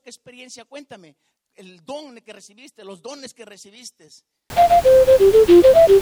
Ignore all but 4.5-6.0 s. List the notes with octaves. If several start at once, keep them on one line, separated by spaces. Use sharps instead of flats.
F5
F5
C5
C5
G4
A4
F4
C5
E5
G4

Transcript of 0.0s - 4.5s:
¿Qué experiencia? Cuéntame. El don que recibiste, los dones que recibiste.